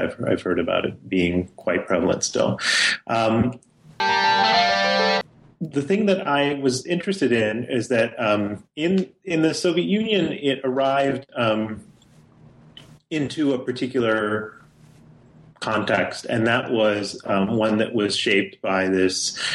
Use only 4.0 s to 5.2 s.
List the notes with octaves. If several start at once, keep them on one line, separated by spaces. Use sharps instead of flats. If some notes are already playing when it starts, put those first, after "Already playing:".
Already playing: G3 A5
A#5
A5
G5
A3
G3 F5
D5
C5
A4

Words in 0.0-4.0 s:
I've I've heard about it being quite prevalent still. Um,